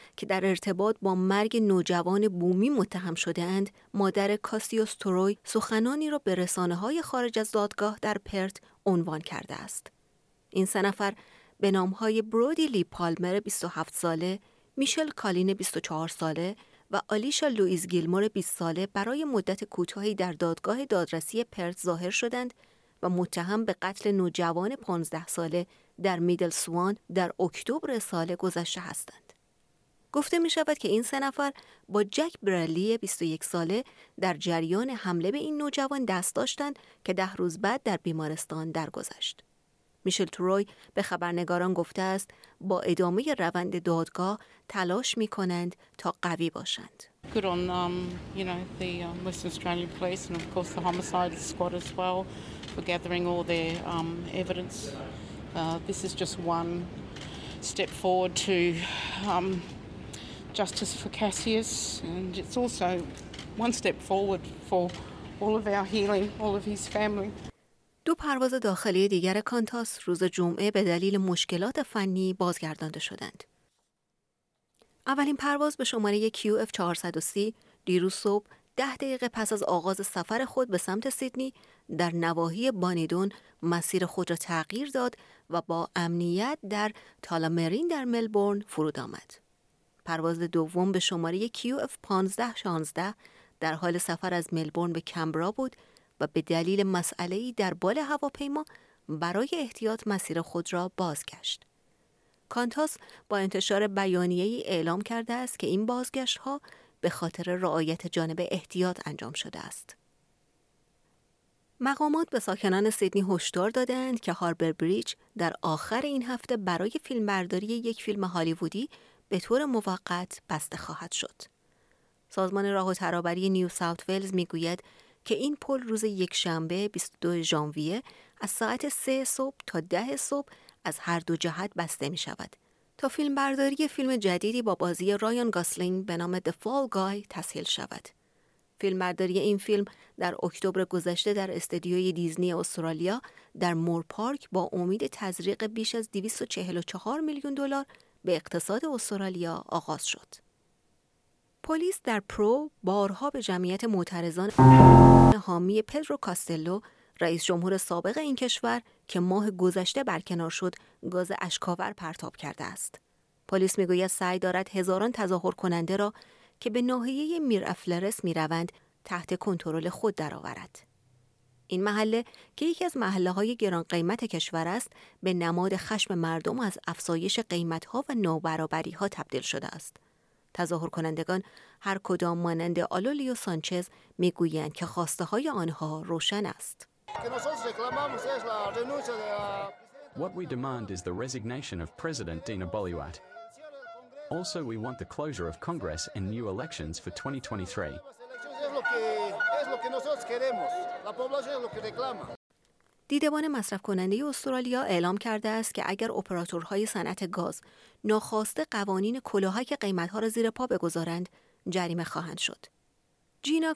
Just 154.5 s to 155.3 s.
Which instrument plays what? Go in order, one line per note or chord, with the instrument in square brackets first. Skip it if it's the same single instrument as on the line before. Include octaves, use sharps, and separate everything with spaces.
[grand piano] C3
F1
F2